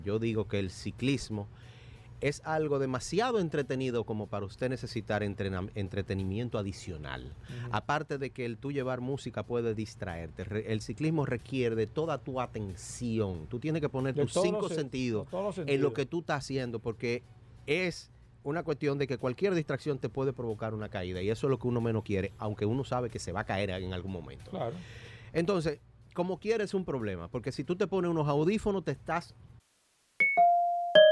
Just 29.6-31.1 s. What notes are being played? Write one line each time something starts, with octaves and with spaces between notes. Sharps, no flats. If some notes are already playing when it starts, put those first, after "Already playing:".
C#7
F5
D5 D#5 G#6 G7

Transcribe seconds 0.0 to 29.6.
Yo digo que el ciclismo es algo demasiado entretenido como para usted necesitar entretenimiento adicional. Aparte de que el tú llevar música puede distraerte, re- el ciclismo requiere de toda tu atención. Tú tienes que poner De tus cinco sen- sentidos en lo que tú estás haciendo, porque es una cuestión de que cualquier distracción te puede provocar una caída y eso es lo que uno menos quiere, aunque uno sabe que se va a caer en algún momento. Claro. Entonces, como quieres es un problema, porque si tú te pones unos audífonos te estás